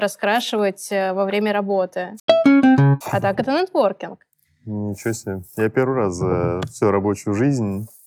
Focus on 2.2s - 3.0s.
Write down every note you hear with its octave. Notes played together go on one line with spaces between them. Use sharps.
E5
C#4
C4
C#3